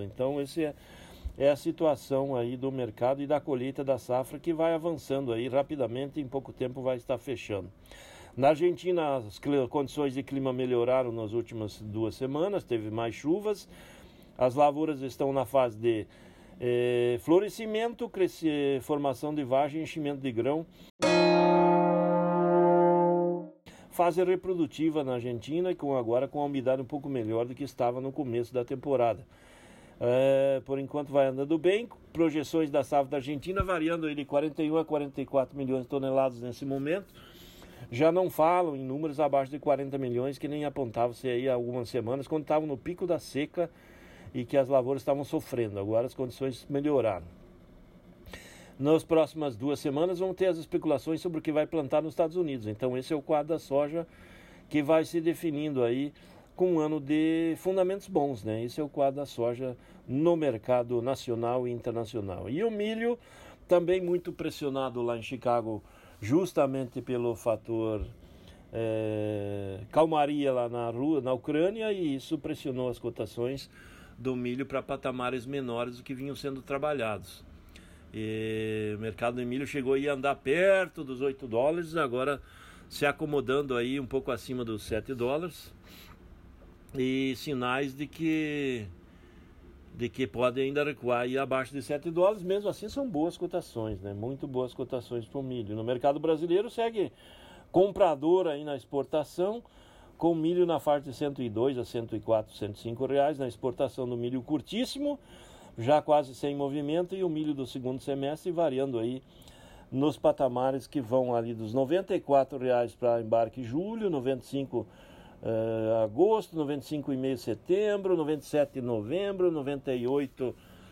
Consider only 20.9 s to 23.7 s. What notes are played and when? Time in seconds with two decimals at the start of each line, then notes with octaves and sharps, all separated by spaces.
21.02 F3 C#4 D#4